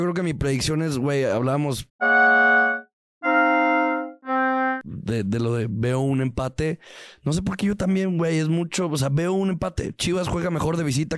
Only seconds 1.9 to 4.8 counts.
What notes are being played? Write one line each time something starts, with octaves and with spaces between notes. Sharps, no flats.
G#3 A#3 C#5 F#5
C4 D#4 F5
C4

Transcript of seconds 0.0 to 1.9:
creo que mi predicción es, güey, hablábamos